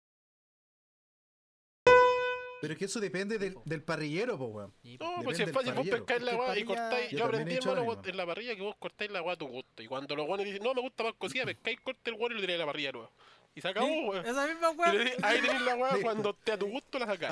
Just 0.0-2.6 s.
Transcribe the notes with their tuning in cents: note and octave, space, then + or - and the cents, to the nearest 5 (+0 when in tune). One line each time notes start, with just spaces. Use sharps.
B4 +10